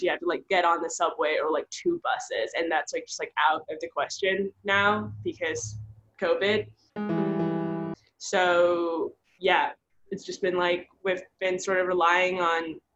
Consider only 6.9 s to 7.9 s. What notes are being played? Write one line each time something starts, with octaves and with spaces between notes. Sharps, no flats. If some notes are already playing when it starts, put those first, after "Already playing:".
G#3
E3
G3
E3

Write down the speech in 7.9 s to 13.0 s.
So yeah, it's just been like we've been sort of relying on